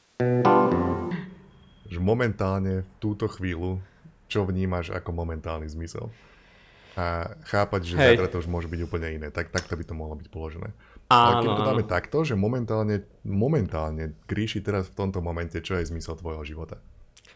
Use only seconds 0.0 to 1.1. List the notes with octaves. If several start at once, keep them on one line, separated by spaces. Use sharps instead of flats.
B2
G3 B3 D4 F4
F2